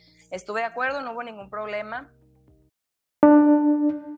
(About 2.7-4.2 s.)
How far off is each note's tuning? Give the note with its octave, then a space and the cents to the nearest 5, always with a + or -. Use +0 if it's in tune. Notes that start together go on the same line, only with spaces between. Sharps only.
D4 +15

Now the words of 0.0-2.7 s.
Estuve de acuerdo, no hubo ningún problema,